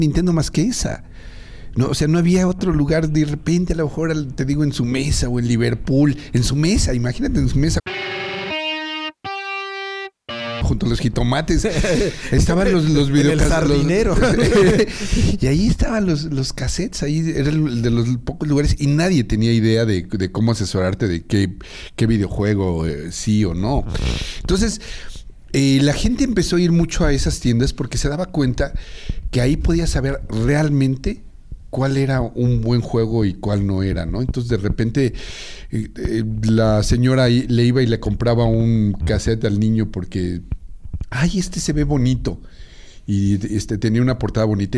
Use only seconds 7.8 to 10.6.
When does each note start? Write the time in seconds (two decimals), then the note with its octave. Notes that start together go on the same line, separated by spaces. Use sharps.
7.87 F#3 G3
8.50 D#4
9.25 G4
10.29 A#3 D5